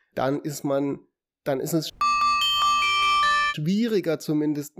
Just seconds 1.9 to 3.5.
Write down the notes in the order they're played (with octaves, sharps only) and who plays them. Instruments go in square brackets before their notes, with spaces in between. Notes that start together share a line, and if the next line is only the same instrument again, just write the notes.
[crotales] D6
D6
G7
D6
D7
D7
A6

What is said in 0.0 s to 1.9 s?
dann ist man dann ist es